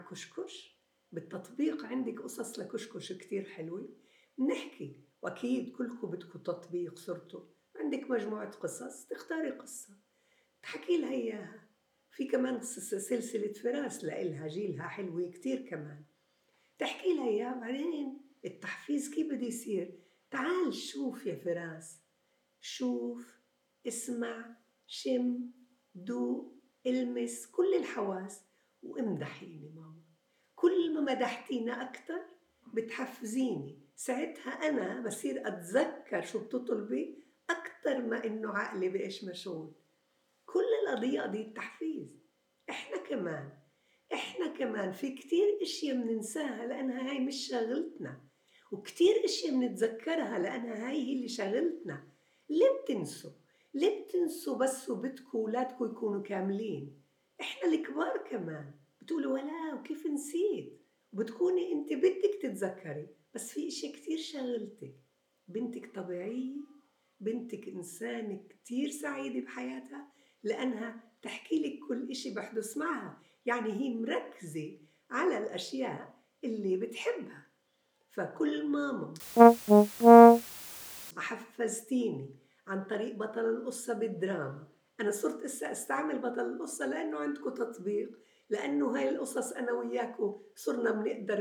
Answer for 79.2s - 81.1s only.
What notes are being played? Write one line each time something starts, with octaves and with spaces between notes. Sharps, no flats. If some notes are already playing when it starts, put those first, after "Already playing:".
A#3
G#3
A#3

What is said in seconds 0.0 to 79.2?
كشكش. بالتطبيق عندك قصص لكشكش كتير حلوة. نحكي وأكيد كلكم بدكم تطبيق صرتوا. عندك مجموعة قصص تختاري قصة. تحكي لها إياها. في كمان سلسلة فراس لإلها جيلها حلوة كتير كمان. تحكي لها إياها بعدين التحفيز كيف بده يصير؟ تعال شوف يا فراس شوف اسمع شم دوق المس كل الحواس وامدحيني ماما. كل ما مدحتينا أكثر بتحفزيني. ساعتها أنا بصير أتذكر شو بتطلبي أكثر ما إنه عقلي بإيش مشغول. كل القضية قضية تحفيز. إحنا كمان إحنا كمان في كتير إشياء بننساها لأنها هاي مش شغلتنا. وكتير إشياء بنتذكرها لانها هاي هي اللي شغلتنا. ليه بتنسوا؟ ليه بتنسوا بس وبدكم اولادكم يكونوا كاملين؟ إحنا الكبار كمان. بتقولوا ولا وكيف نسيت؟ وبتكوني أنت بدك تتذكري بس في اشي كتير شغلتك. بنتك طبيعية بنتك إنسانة كتير سعيدة بحياتها لأنها تحكي لك كل إشي بحدث معها. يعني هي مركزة على الأشياء اللي بتحبها. فكل ماما